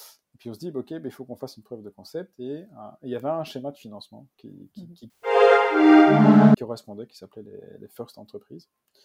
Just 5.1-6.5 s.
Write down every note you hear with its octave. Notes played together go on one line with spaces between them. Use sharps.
G#4 A#4 C5 F5
D#4 G4 F5
D3 G#3 A3